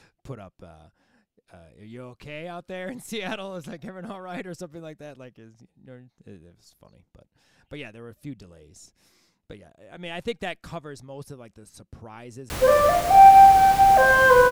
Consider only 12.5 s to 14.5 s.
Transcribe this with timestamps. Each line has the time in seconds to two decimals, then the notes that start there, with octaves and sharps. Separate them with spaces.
12.61 C5
12.67 D5
12.89 F5
13.10 G5
13.32 G5
13.54 G5
13.75 G5
13.97 C5
14.30 B4